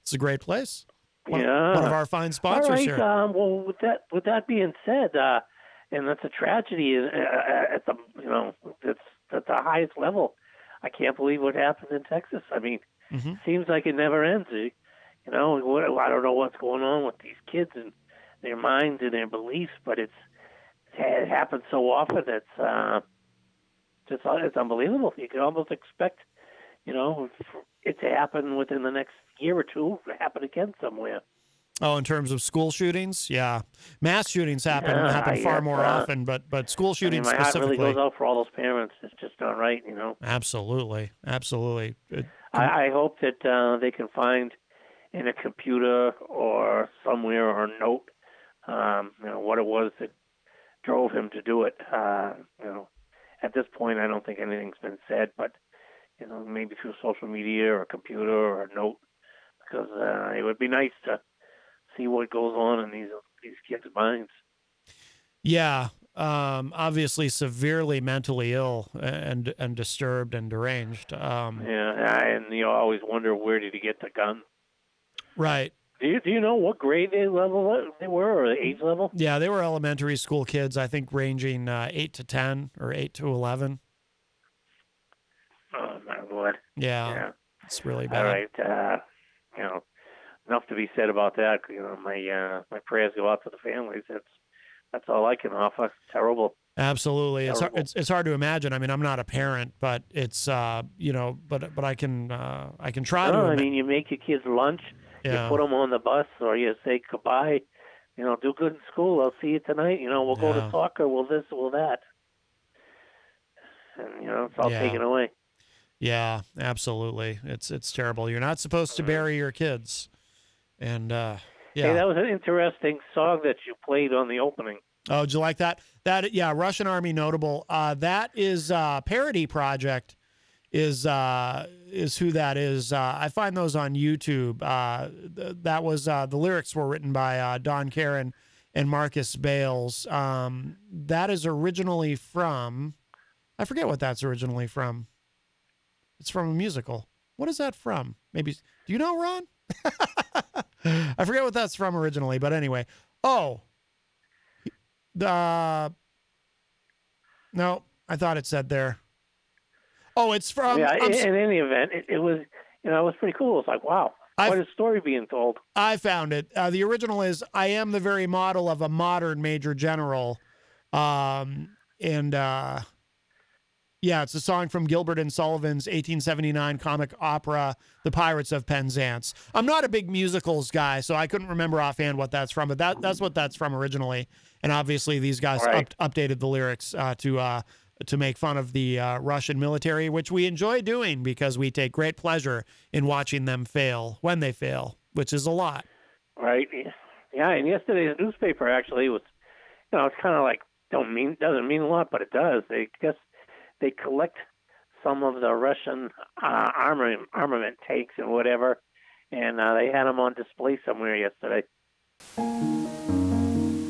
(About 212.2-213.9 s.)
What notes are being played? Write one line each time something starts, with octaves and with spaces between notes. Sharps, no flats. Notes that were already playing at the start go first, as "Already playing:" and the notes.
A#3 G#5
D#3
D#4
F#2
A#3
D#3